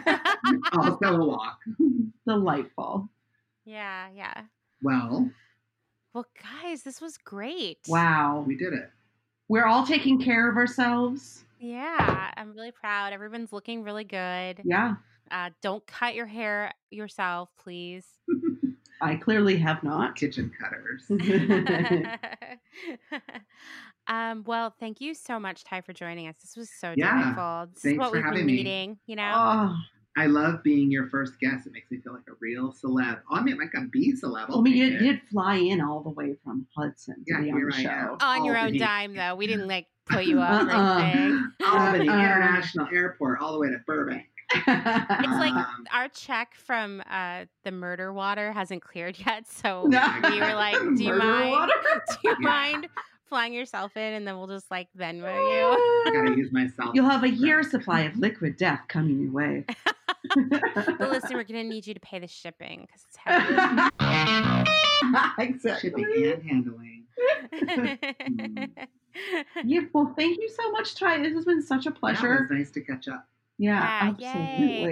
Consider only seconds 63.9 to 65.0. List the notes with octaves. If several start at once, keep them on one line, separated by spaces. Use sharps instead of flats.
C#2
D#3
A3
B1
D#5
D5